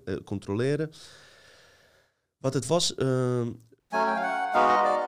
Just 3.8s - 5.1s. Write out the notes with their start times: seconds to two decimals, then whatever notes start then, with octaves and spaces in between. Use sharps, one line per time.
3.92 F#3 A3 C#4 G#5
4.07 G5
4.16 F5
4.23 F#5
4.53 G#3 B3 D#4 F#4 F5
4.69 D#5
4.85 D5